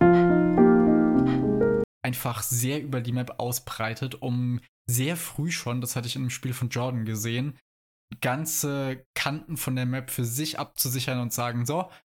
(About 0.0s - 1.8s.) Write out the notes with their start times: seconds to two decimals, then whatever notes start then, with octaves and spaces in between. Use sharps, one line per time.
0.01 F3 F4
0.30 D#4
0.58 A#3 G4
0.86 D#4
1.15 C3
1.43 G#3
1.61 A#4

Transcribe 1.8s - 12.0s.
einfach sehr über die Map ausbreitet, um sehr früh schon, das hatte ich in einem Spiel von Jordan gesehen, ganze Kanten von der Map für sich abzusichern und sagen, so,